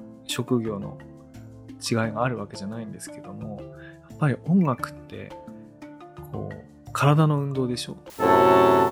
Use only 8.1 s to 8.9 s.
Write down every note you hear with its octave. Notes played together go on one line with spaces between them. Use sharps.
F#2 A2 C3 F#4 A4 A5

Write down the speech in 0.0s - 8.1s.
職業の違いがあるわけじゃないんですけども、やっぱり音楽って、こう、体の運動でしょ？